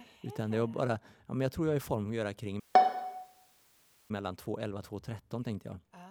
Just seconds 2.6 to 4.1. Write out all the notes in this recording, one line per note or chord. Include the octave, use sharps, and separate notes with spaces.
F#5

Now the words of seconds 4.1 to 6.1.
mellan 2.11 och 2.13 tänkte jag.